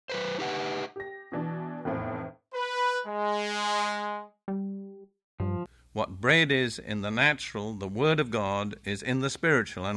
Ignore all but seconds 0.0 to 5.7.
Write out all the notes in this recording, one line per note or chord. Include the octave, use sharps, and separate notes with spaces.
F#3 B4 C5
D#4 G4 B4 F#5
G4 A#6
B2 E3 D4
F1 E2 A2 C4
B4
G#3
G3
G2 F3